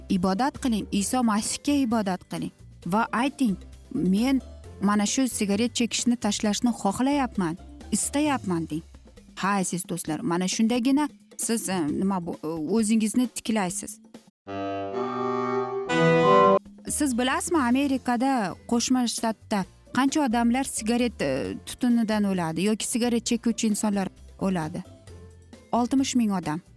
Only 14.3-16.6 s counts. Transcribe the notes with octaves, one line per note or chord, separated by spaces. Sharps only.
G2
B2 G4
E3 B3
G3 C6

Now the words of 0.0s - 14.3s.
ibodat qiling iso masihga ibodat qiling. Va ayting men mana shu sigaret chekishni tashlashni xohlayapman istayapman deng. Ha aziz do'stlar mana shundagina siz e, nima bu e, o'zingizni tiklaysiz.